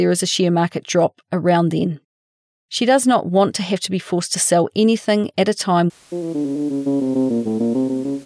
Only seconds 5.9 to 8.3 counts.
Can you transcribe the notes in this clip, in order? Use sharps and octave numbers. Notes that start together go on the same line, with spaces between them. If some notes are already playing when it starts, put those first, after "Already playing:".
F3
E3
D3
C#3
D3
C#3
C#3
C3
C3
A#2
A2
A#2
C3
C3
C#3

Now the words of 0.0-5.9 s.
there is a share market drop around then. She does not want to have to be forced to sell anything at a time